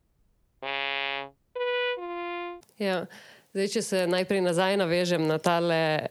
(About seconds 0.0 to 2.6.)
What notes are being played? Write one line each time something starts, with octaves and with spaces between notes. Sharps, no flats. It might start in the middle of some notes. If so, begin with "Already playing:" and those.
C#3
B4
F4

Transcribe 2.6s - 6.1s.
Ja. Zdaj, če se najprej nazaj navežem na tale,